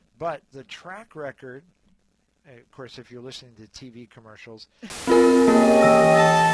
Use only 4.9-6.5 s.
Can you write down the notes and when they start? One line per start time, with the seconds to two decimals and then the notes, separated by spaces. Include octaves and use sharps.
5.07 C4 F4 A#4
5.48 A#3 C#4 G4 A#4 D#5
5.81 E3 E6 A#6
6.15 A4 A5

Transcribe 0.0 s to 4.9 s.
But the track record, of course, if you're listening to TV commercials,